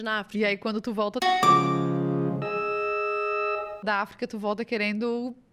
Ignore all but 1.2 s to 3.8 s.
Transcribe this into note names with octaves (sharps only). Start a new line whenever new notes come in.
F#4
C#3 F3 G#3 D6
G#4 D#5 E6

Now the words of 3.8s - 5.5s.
da África, tu volta querendo.